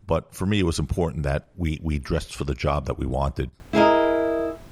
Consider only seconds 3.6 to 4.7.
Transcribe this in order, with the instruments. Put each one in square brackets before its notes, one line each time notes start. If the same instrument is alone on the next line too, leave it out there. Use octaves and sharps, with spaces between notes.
[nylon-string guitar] E4 G#4 A#4 D#5